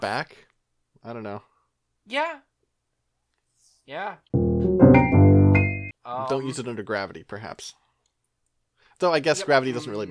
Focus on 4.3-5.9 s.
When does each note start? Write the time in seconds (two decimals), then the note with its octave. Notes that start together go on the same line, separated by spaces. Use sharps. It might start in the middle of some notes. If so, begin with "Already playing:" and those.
4.34 D#1
4.64 F#3
4.79 D1 C3 B3 C#4 D4 C5
4.94 G5 A#5 C7 D7
5.12 G1 G2 D3
5.55 C7 D#7